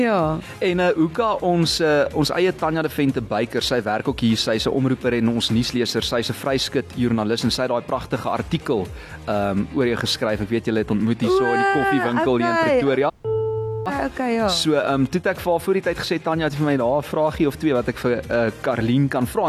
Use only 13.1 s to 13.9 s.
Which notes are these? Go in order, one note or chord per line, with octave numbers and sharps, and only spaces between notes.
A2 A4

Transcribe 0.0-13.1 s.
Ja. En uh Uka ons uh, ons eie Tanya de Vente Beyker, sy werk ook hier, sy's 'n omroeper en ons nuusleser, sy's 'n vryskut joernalis en sy het daai pragtige artikel um oor jou geskryf. Ek weet julle het ontmoet hier so in die koffiewinkel hier in okay, Pretoria.